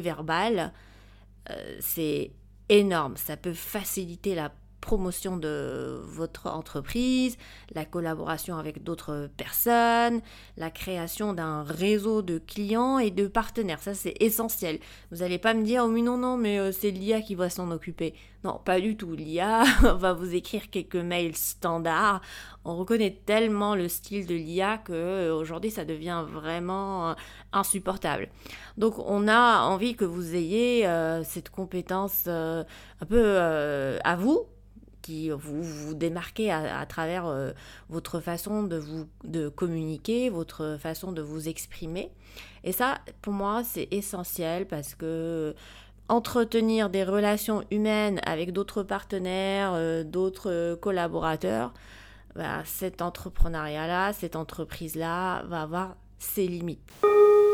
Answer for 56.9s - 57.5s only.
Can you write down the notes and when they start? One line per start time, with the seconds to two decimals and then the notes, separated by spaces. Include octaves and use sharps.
57.03 G#4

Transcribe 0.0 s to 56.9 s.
verbale, euh, c'est énorme. Ça peut faciliter la promotion de votre entreprise, la collaboration avec d'autres personnes, la création d'un réseau de clients et de partenaires. Ça, c'est essentiel. Vous n'allez pas me dire, oh mais non, non, mais euh, c'est l'IA qui va s'en occuper. Non, pas du tout. L'IA va vous écrire quelques mails standards. On reconnaît tellement le style de l'IA que euh, aujourd'hui, ça devient vraiment euh, insupportable. Donc, on a envie que vous ayez cette compétence un peu à vous qui vous vous démarquez à, travers euh, votre façon de vous de communiquer, votre façon de vous exprimer. Et ça, pour moi, c'est essentiel parce que entretenir des relations humaines avec d'autres partenaires, euh, d'autres collaborateurs, bah, cet entrepreneuriat-là, cette entreprise-là va avoir ses limites.